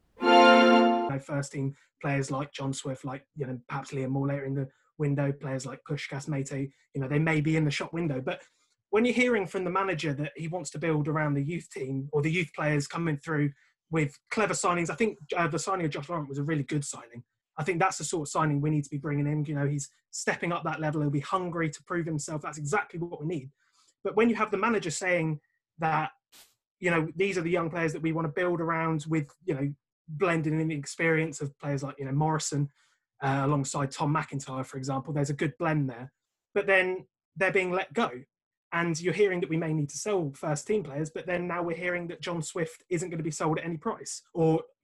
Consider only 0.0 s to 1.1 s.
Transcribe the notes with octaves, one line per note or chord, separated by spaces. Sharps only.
A#3 C4 F4 A4 F5 F6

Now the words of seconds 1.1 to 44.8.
know first team players like John Swift like you know perhaps Liam Moore later in the window players like Puskas Meite you know they may be in the shop window. But when you're hearing from the manager that he wants to build around the youth team or the youth players coming through with clever signings I think uh, the signing of Josh Laurent was a really good signing. I think that's the sort of signing we need to be bringing in. You know he's stepping up that level. He'll be hungry to prove himself. That's exactly what we need but when you have the manager saying that, you know, these are the young players that we want to build around with, you know, blending in the experience of players like, you know, Morrison uh, alongside Tom McIntyre, for example, there's a good blend there. But then they're being let go. And you're hearing that we may need to sell first team players, but then now we're hearing that John Swift isn't going to be sold at any price, or